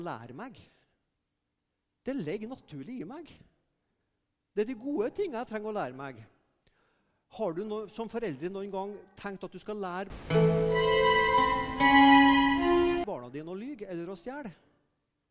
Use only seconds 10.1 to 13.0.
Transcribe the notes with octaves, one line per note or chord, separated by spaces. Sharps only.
E3 A3
C5 B5
C4
C#4 G#5 B5 C6
F4